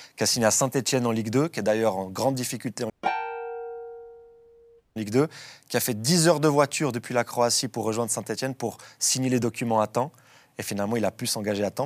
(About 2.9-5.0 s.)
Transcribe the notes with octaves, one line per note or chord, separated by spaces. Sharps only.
A#4 F#5 G5 A5